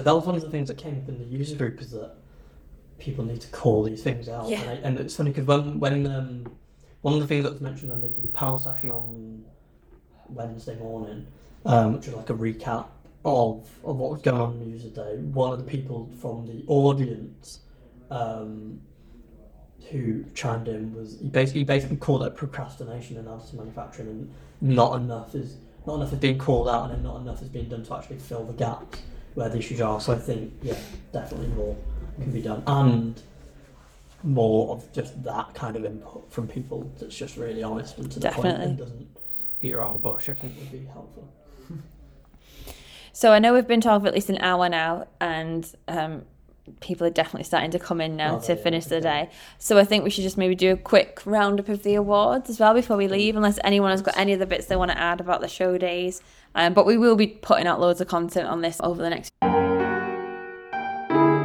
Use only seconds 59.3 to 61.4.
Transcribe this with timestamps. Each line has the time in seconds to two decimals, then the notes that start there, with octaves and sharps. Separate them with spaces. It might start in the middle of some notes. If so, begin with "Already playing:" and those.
59.42 F#2 A#4 G5
59.80 F#4
60.73 G5
61.10 D3 E4 G#4